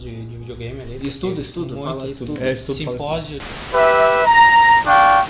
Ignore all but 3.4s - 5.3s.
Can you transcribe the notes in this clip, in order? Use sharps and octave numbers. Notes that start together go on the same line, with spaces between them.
G4 B4 E5
A#5
D4 F5 G5 C#6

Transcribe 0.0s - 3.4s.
de, de videogame ali. Estudo, estudo, muito fala estudo. É, estudo fala Simpósio